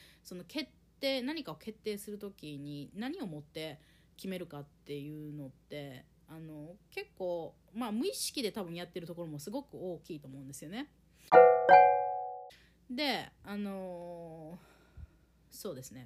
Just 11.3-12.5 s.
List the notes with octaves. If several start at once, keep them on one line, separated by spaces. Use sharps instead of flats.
B4 C5 E5 F#5 G#5 D6
C#5 F#5 G#5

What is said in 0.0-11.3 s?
その決定何かを決定する時に何をもって決めるかっていうのってあの結構、まあ、無意識で多分やってるところもすごく大きいと思うんですよね。